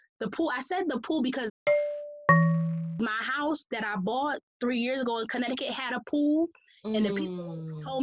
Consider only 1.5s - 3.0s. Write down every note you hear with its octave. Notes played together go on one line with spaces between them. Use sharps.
D5
E3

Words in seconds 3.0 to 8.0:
my house that I bought three years ago in Connecticut had a pool, and the people Mm. told